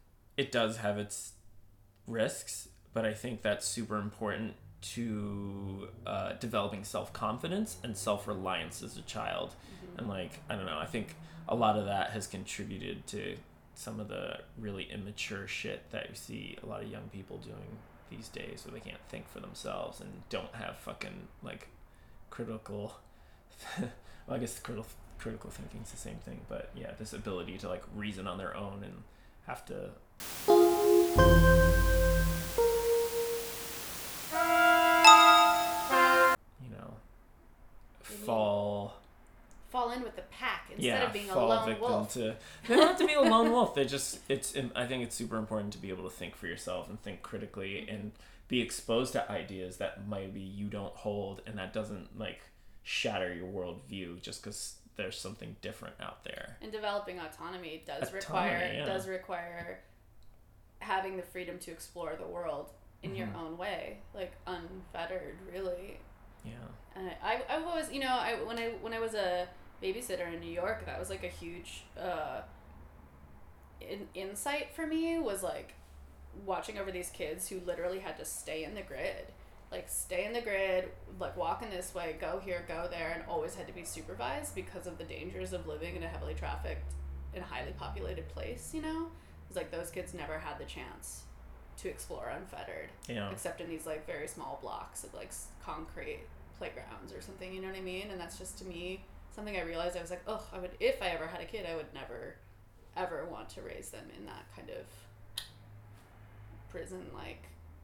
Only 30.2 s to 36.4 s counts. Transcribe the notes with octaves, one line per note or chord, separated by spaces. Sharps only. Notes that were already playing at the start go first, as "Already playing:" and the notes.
F4 G#4
G1 F2 E3 C5 G6
A#4
E4 F5
A5 D#6
C4 F4 C5